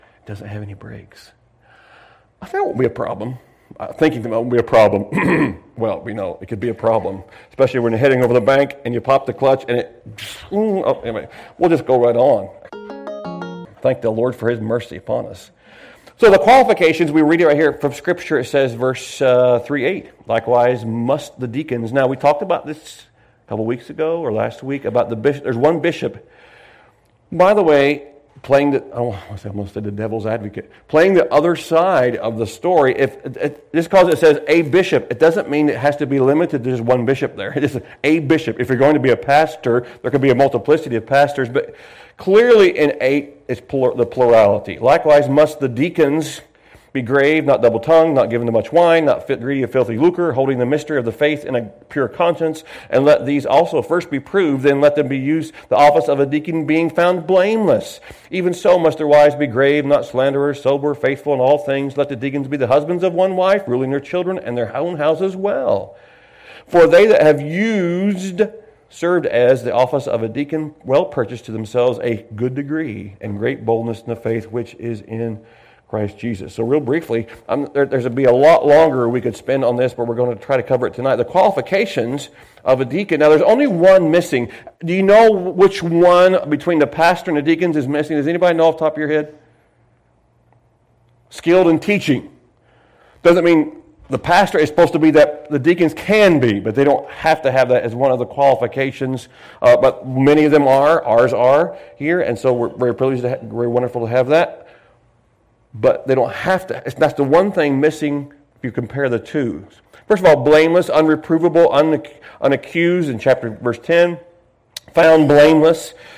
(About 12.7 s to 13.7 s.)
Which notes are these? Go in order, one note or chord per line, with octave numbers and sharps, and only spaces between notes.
G#3 A#4
C#4
D#5
F3 C#4
A#4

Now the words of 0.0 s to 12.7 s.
doesn't have any brakes. I think it won't be a problem. Uh, thinking that won't be a problem. well, we know it could be a problem, especially when you're heading over the bank and you pop the clutch and it. Oh, anyway, we'll just go right on.